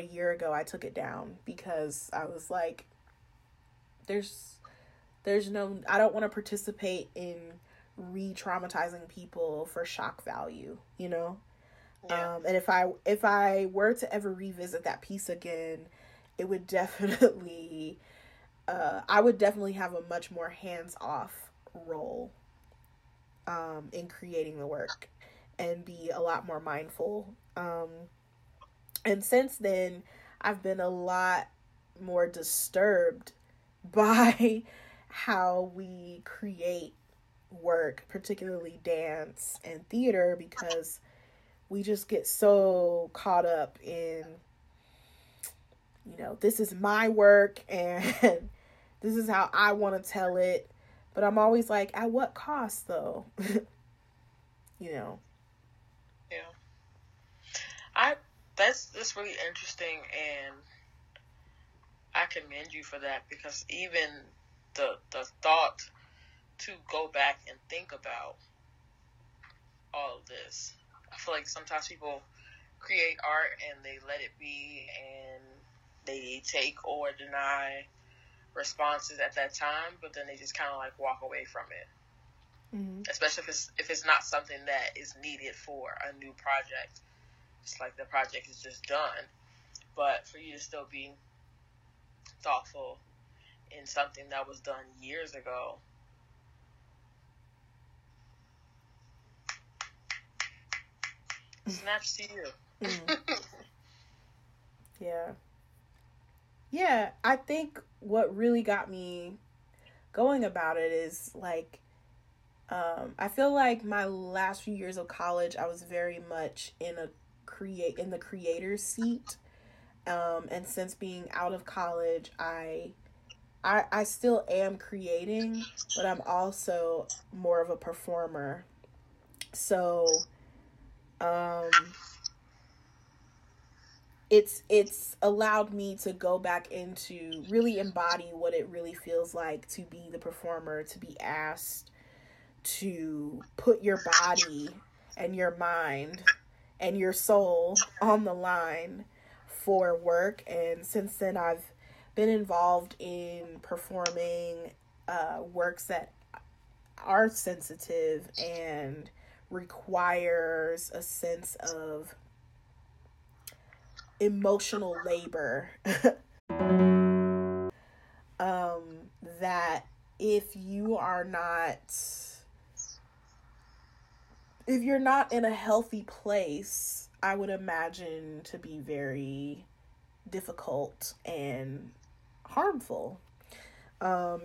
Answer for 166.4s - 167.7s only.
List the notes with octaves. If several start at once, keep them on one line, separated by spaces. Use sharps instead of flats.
E2
F#2
F#3
F#2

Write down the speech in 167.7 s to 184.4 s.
Um, that if you are not if you're not in a healthy place i would imagine to be very difficult and harmful. Um,